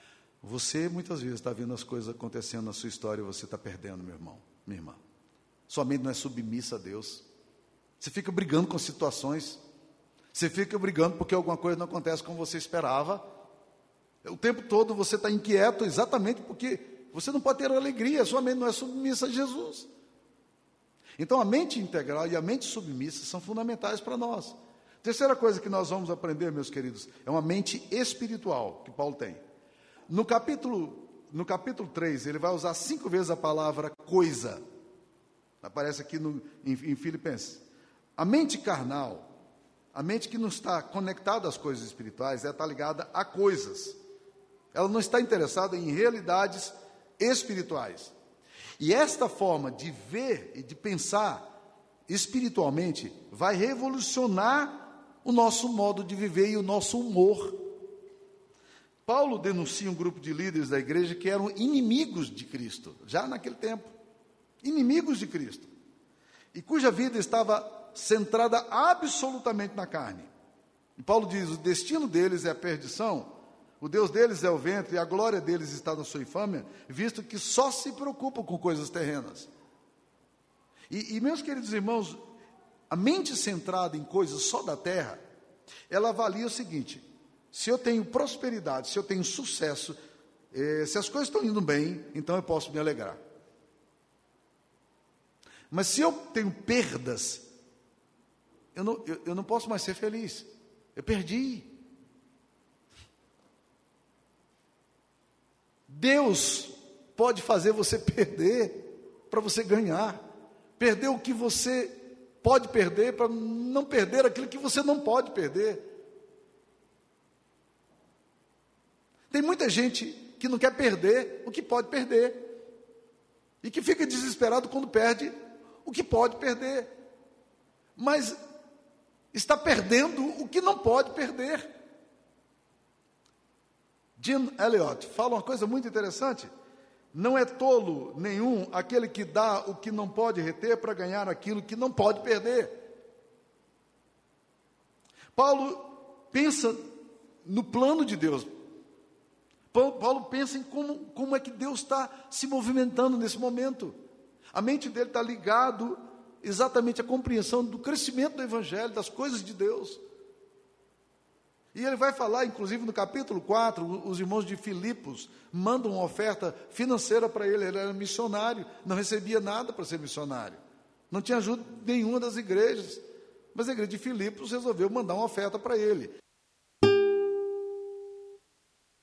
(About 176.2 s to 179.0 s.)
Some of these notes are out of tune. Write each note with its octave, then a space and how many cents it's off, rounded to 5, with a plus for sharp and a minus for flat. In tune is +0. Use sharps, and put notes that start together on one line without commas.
G4 +35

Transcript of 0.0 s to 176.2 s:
Você, muitas vezes, está vendo as coisas acontecendo na sua história e você está perdendo, meu irmão, minha irmã. Sua mente não é submissa a Deus. Você fica brigando com situações. Você fica brigando porque alguma coisa não acontece como você esperava. O tempo todo você está inquieto exatamente porque você não pode ter alegria, sua mente não é submissa a Jesus. Então a mente integral e a mente submissa são fundamentais para nós. Terceira coisa que nós vamos aprender, meus queridos, é uma mente espiritual que Paulo tem. No capítulo, no capítulo 3, ele vai usar cinco vezes a palavra coisa. Aparece aqui no, em, em Filipenses. A mente carnal, a mente que não está conectada às coisas espirituais, ela está ligada a coisas. Ela não está interessada em realidades espirituais. E esta forma de ver e de pensar espiritualmente vai revolucionar o nosso modo de viver e o nosso humor. Paulo denuncia um grupo de líderes da igreja que eram inimigos de Cristo, já naquele tempo. Inimigos de Cristo. E cuja vida estava centrada absolutamente na carne. E Paulo diz: o destino deles é a perdição, o Deus deles é o ventre e a glória deles está na sua infâmia, visto que só se preocupam com coisas terrenas. E, e meus queridos irmãos, a mente centrada em coisas só da terra, ela avalia o seguinte: se eu tenho prosperidade, se eu tenho sucesso, eh, se as coisas estão indo bem, então eu posso me alegrar. Mas se eu tenho perdas, eu não, eu, eu não posso mais ser feliz. Eu perdi. Deus pode fazer você perder para você ganhar. Perder o que você pode perder para não perder aquilo que você não pode perder. Tem muita gente que não quer perder o que pode perder. E que fica desesperado quando perde o que pode perder. Mas está perdendo o que não pode perder. Jim Elliot fala uma coisa muito interessante. Não é tolo nenhum aquele que dá o que não pode reter para ganhar aquilo que não pode perder. Paulo pensa no plano de Deus. Paulo pensa em como, como é que Deus está se movimentando nesse momento. A mente dele está ligado exatamente à compreensão do crescimento do Evangelho, das coisas de Deus. E ele vai falar, inclusive no capítulo 4, os irmãos de Filipos mandam uma oferta financeira para ele. Ele era missionário, não recebia nada para ser missionário. Não tinha ajuda nenhuma das igrejas. Mas a igreja de Filipos resolveu mandar uma oferta para ele.